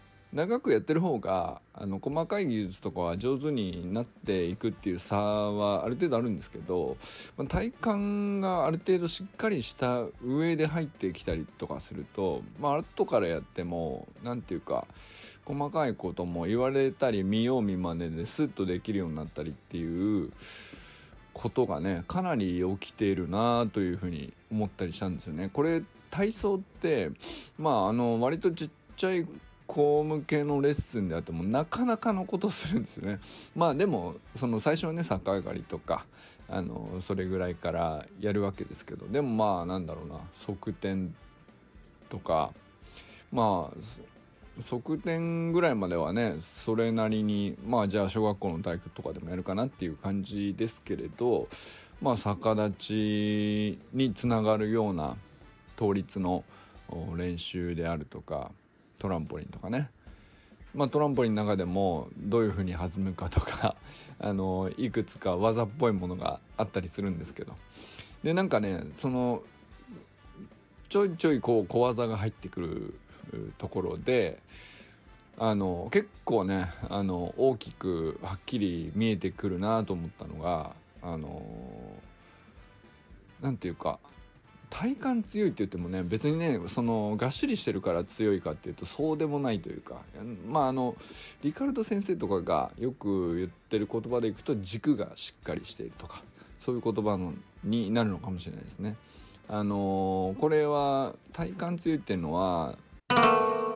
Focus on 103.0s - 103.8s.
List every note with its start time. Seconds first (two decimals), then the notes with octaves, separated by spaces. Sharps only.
103.10 B3
103.16 A#3
103.23 A3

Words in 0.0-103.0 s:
長くやってる方があの細かい技術とかは上手になっていくっていう差はある程度あるんですけど、まあ、体幹がある程度しっかりした上で入ってきたりとかすると、まあ後からやっても何て言うか細かいことも言われたり見よう見まねでスッとできるようになったりっていうことがねかなり起きているなというふうに思ったりしたんですよね。これ体操ってまああの割とちっちゃい子向けのレッスンであってもなかなかのことするんですね。まあでもその最初はね逆上がりとかあのそれぐらいからやるわけですけどでもまあなんだろうな側転とかまあ側転ぐらいまではねそれなりにまあじゃあ小学校の体育とかでもやるかなっていう感じですけれどまあ逆立ちにつながるような倒立の練習であるとかトランポリンとかね。まあ、トランポリンの中でもどういう風に弾むかとかあのいくつか技っぽいものがあったりするんですけど。でなんかねそのちょいちょいこう小技が入ってくるところであの結構ねあの大きくはっきり見えてくるなと思ったのがあの何て言うか体幹強いって言ってもね別にねそのがっしりしてるから強いかっていうとそうでもないというかまああのリカルド先生とかがよく言ってる言葉でいくと軸がしっかりしているとかそういう言葉のになるのかもしれないですね。あのこれは体幹強いっていうのは